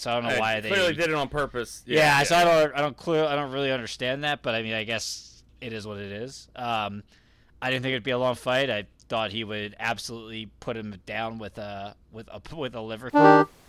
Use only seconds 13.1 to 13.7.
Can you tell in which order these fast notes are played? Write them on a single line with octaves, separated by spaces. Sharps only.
D4 D#3 G4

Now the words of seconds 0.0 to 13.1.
So I don't know Uh, why they clearly did it on purpose. yeah, so I don't, I don't clear, I don't really understand that, but I mean, I guess it is what it is. Um, I didn't think it'd be a long fight. I thought he would absolutely put him down with a with a with a liver